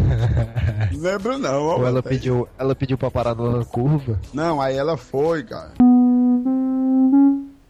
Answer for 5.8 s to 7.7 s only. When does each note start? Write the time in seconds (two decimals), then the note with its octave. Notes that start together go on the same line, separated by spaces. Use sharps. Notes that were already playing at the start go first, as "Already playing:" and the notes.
Already playing: B3
6.45 C4
7.12 C#4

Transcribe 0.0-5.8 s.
Não lembro não, ó. Ela pediu, ela pediu pra parar numa curva. Não, aí ela foi, cara.